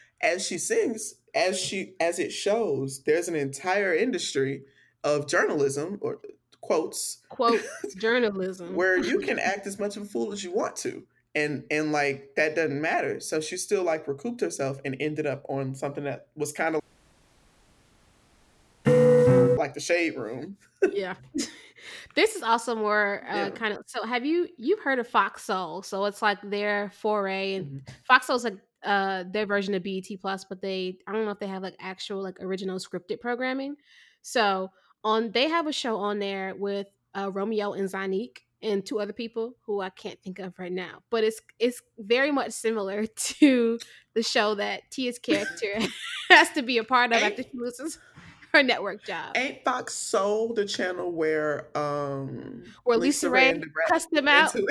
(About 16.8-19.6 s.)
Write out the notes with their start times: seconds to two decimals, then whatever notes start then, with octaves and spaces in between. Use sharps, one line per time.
18.87 D3 A#3 B4
19.27 C3 F#3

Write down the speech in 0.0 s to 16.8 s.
as she sings, as she as it shows, there's an entire industry of journalism or quotes quote journalism. where you can act as much of a fool as you want to. And and like that doesn't matter. So she still like recouped herself and ended up on something that was kind of